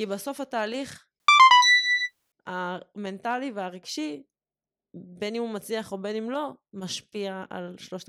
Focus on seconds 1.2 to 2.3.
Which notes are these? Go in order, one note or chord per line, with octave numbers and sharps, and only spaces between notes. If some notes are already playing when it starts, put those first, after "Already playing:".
D6
C6
B5
B6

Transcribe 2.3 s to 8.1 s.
המנטלי והרגשי, בין אם הוא מצליח או בין אם לא, משפיע על שלושת